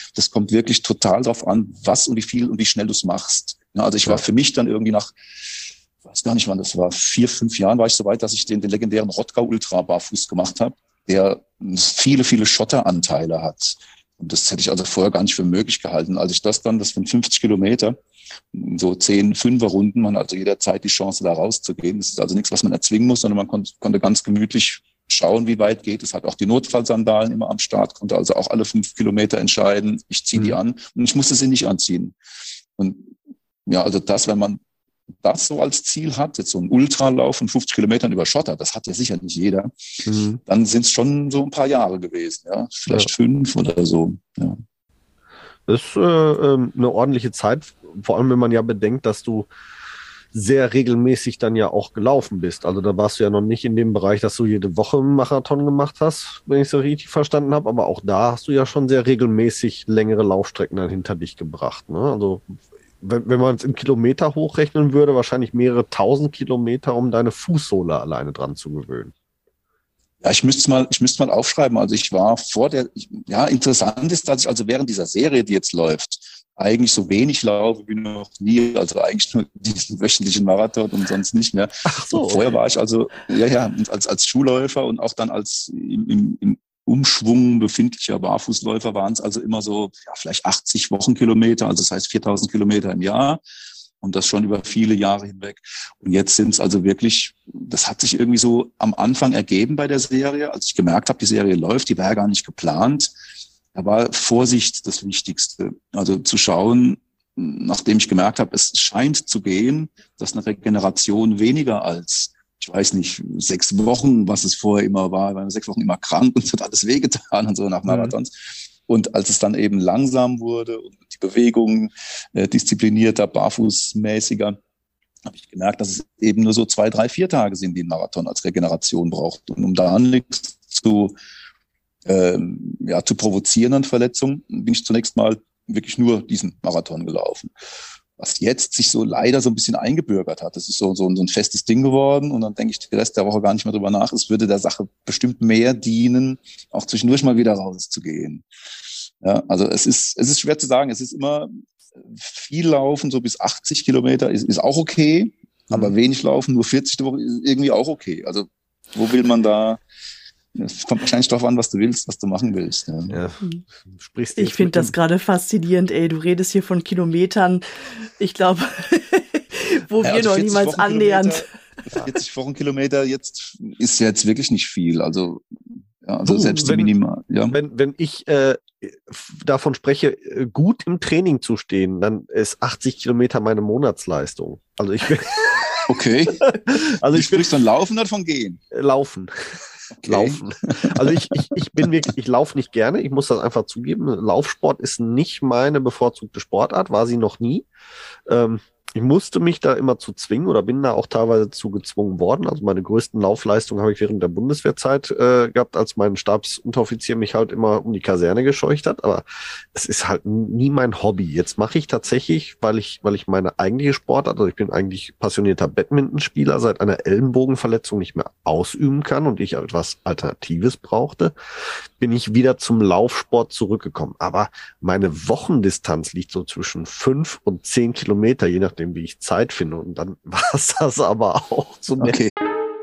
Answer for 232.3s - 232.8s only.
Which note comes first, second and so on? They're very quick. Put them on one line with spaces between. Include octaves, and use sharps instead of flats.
G#4 D#4 A4